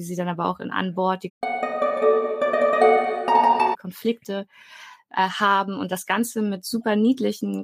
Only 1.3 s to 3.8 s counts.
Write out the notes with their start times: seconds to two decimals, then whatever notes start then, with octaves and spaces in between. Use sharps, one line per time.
1.43 F#5
1.63 D#5
1.82 D5
1.97 D5
2.02 F#4 A4 D#5
2.41 D5
2.53 D#5
2.61 D5
2.73 D#5
2.80 F#4 A4 F#5
3.28 A#5
3.35 A5
3.43 A#5
3.60 F#4 A5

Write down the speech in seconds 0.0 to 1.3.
wie sie dann aber auch in an Bord die